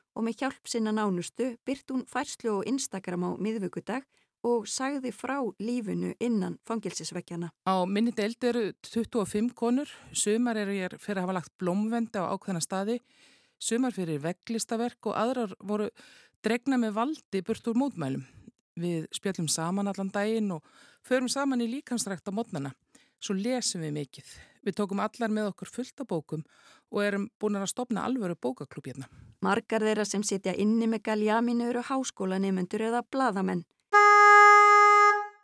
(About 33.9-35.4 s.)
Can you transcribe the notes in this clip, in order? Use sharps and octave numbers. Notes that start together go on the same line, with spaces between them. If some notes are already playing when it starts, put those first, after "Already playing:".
G#4